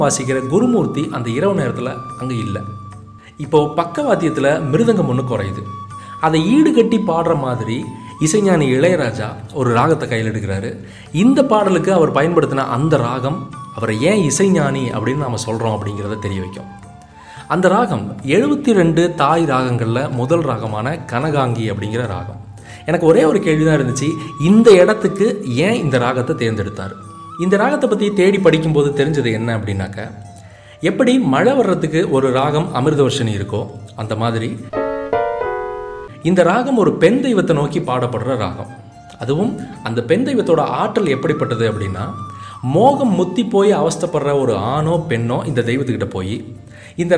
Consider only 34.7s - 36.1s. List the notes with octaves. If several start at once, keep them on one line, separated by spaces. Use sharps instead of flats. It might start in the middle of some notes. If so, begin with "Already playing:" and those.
C#4 A4 D#5
A#4 B4 D5 F5
F#4 G#4 B4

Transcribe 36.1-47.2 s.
இந்த ராகம் ஒரு பெண் தெய்வத்தை நோக்கி பாடப்படுற ராகம். அதுவும் அந்த பெண் தெய்வத்தோட ஆற்றல் எப்படிப்பட்டது அப்படின்னா மோகம் முத்தி போய் அவஸ்தைப்படுற ஒரு ஆணோ பெண்ணோ இந்த தெய்வத்துக்கிட்ட போய் இந்த